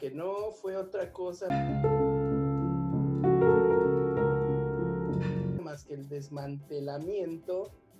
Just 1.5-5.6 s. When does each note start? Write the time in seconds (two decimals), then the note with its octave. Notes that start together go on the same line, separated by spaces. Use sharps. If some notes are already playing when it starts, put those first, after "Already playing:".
Already playing: C#2 F5
1.69 C#2
1.84 A4
2.00 C#3
2.31 C#2
2.62 F3
2.93 C#2
3.23 F3 F#4
3.41 A#4
3.47 A4
3.54 C#2
3.70 A#4
3.85 C#3
4.16 C#2 A#4
4.48 C#3
4.79 F3
5.08 F#1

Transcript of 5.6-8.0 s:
más que el desmantelamiento